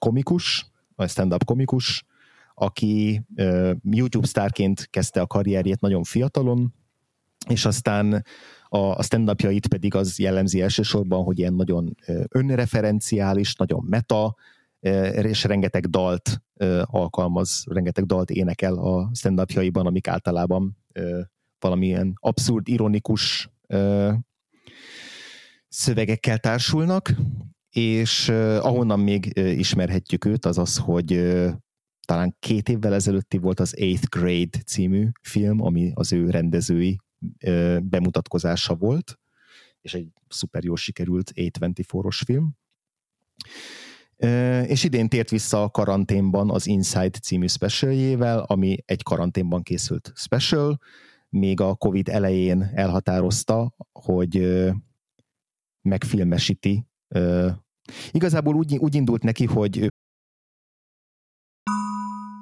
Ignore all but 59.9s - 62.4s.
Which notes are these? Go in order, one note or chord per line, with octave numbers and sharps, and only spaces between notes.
G#3 B5 D#6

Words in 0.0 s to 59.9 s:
komikus, vagy stand-up komikus, aki uh, YouTube sztárként kezdte a karrierjét nagyon fiatalon, és aztán a, a stand-upjait pedig az jellemzi elsősorban, hogy ilyen nagyon önreferenciális, nagyon meta, és rengeteg dalt alkalmaz, rengeteg dalt énekel a stand amik általában valamilyen abszurd, ironikus szövegekkel társulnak, és ahonnan még ismerhetjük őt, az az, hogy talán két évvel ezelőtti volt az Eighth Grade című film, ami az ő rendezői bemutatkozása volt, és egy szuper jól sikerült A24-os film. És idén tért vissza a karanténban az Inside című specialjével, ami egy karanténban készült special, még a Covid elején elhatározta, hogy megfilmesíti. Igazából úgy, úgy indult neki, hogy